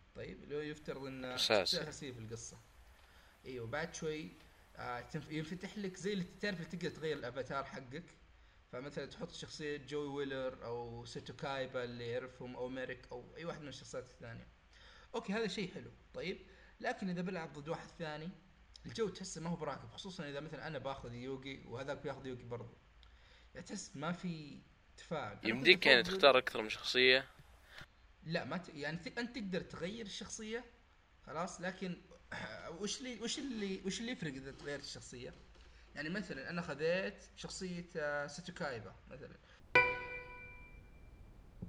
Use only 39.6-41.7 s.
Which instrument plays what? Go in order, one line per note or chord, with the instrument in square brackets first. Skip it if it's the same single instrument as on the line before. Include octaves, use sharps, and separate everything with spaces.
[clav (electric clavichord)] B4 [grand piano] D7